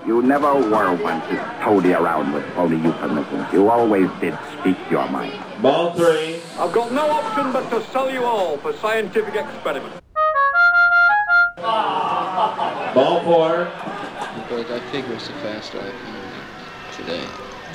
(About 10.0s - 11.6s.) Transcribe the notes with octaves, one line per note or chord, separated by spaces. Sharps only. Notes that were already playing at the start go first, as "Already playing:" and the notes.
D#5
C#5
F5
F5
F5
G#5
F5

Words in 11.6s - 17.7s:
Ball four. But I figure so fast I can today.